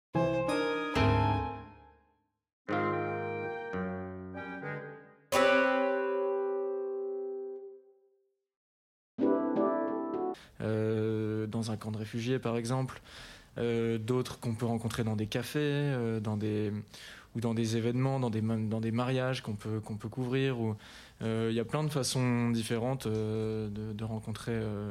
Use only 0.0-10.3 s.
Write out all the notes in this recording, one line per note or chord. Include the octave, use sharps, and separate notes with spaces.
C2 E3 C5 G#5
D4 D#4 A#4 G#5 D#6
D2 G#2 A3 C4 A#4 G#5
G#2 D#3 C4 F4
A#3 A#4 G5
F#2
G3 C#4 G5
G2 D3 G#3
C4 G4 B4 C#5
A3 C4 D4 E4 G4 B4
A3 E4 G4 D5
A4
F#4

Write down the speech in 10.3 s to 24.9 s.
dans un camp de réfugiés par exemple. Euh, d'autres qu'on peut rencontrer dans des cafés, euh, dans des ou dans des événements, dans des dans des mariages qu'on peut qu'on peut couvrir. Ou euh, il y a plein de façons différentes de, de, rencontrer